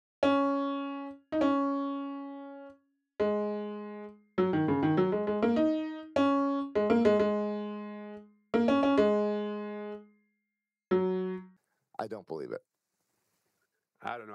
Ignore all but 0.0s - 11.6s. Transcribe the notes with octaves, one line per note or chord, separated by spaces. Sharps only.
C#4
D#4
C#4
G#3
F#3
D#3
C#3
D#3
F#3
G#3
G#3
A#3
D#4
C#4
G#3
A#3
G#3
G#3
A#3
C#4
C#4
G#3
F#3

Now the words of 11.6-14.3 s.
I don't believe it. I don't know.